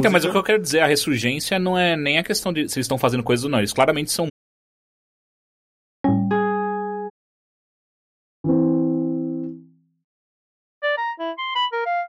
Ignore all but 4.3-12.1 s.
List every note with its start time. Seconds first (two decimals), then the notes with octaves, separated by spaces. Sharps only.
6.04 A2 G3 C#4
6.31 G#4
8.44 E3 C4
10.83 D5
10.98 A#5
11.19 E4
11.38 C6
11.55 B5
11.73 A#4
11.86 F5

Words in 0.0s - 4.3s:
Então, mas o que eu quero dizer, a ressurgência não é nem a questão de se eles estão fazendo coisas ou não. Eles claramente são.